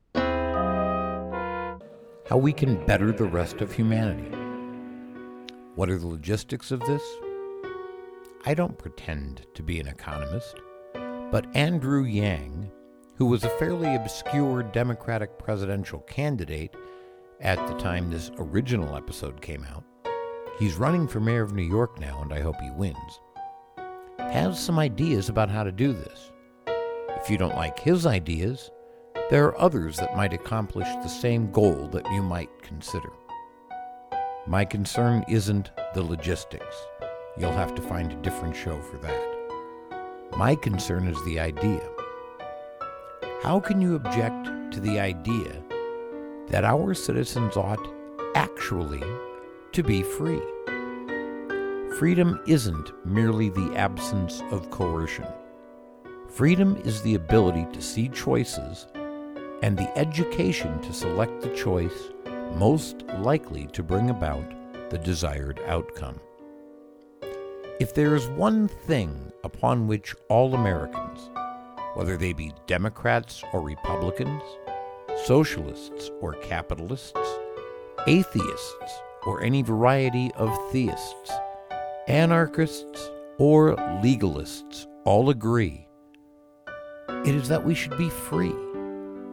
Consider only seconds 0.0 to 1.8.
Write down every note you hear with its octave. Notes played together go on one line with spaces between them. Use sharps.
D#2 C4 E4 G#4 C#6 F#6
F#3 G4 D#5 F5 D#6
F4 A#4 B4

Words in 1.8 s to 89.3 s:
how we can better the rest of humanity. What are the logistics of this? I don't pretend to be an economist, but Andrew Yang, who was a fairly obscure Democratic presidential candidate at the time this original episode came out, he's running for mayor of New York now, and I hope he wins, has some ideas about how to do this. If you don't like his ideas, there are others that might accomplish the same goal that you might consider. My concern isn't the logistics. You'll have to find a different show for that. My concern is the idea. How can you object to the idea that our citizens ought actually to be free? Freedom isn't merely the absence of coercion. Freedom is the ability to see choices and the education to select the choice most likely to bring about the desired outcome. If there is one thing upon which all Americans, whether they be Democrats or Republicans, socialists or capitalists, atheists or any variety of theists, anarchists or legalists all agree, it is that we should be free.